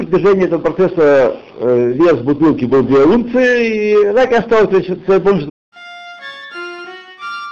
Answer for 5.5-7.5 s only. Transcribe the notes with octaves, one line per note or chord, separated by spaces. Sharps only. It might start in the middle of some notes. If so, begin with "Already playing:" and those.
F5
C#5 A6
F4 F6
F#4
D6 F6